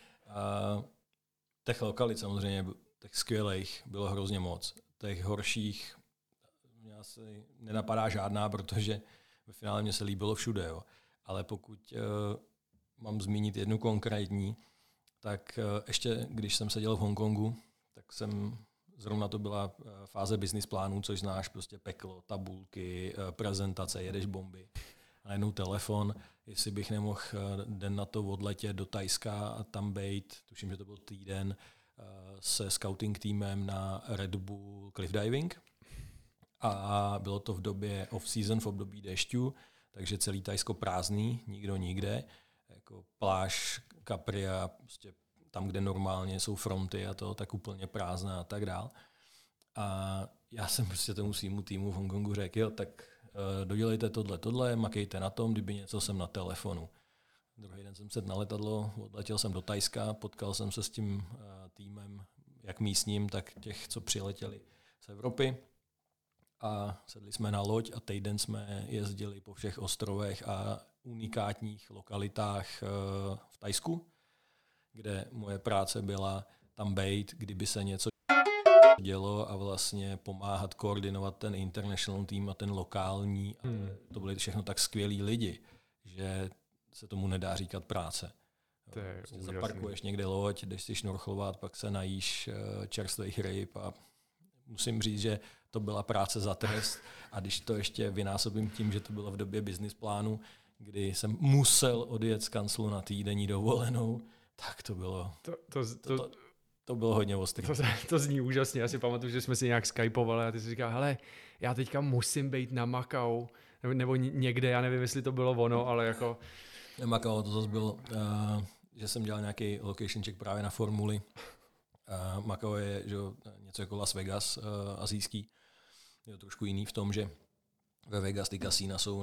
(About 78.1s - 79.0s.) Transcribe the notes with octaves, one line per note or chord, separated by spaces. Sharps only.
C#4 D4 F#5 F6
G#4
F#4 G4 E5
C#4 G#4 A#4